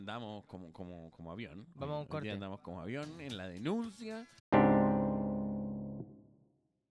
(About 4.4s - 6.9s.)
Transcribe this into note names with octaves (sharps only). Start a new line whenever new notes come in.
C#2 G#2 C4 D4 G4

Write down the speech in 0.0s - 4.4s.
andamos como, como, como avión. Vamos a un Hoy corte. día andamos como avión en la denuncia,